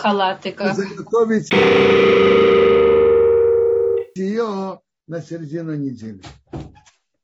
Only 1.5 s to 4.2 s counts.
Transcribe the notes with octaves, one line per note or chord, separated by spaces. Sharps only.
F#4 G4 A#4 B4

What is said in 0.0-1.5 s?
халаты как? Заготовить